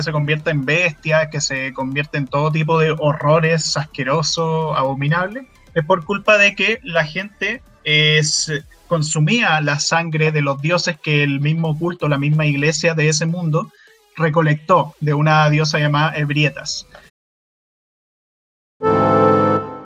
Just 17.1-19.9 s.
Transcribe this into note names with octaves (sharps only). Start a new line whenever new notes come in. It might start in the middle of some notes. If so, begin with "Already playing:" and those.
D2 G#2 E3 C4 A4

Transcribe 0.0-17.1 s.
se convierta en bestia, que se convierte en todo tipo de horrores asquerosos, abominables, es por culpa de que la gente consumía la sangre de los dioses que el mismo culto, la misma iglesia de ese mundo recolectó de una diosa llamada Ebrietas.